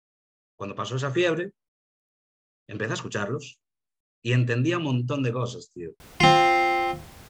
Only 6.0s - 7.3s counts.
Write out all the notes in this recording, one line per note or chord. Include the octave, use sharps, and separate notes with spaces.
C4 F4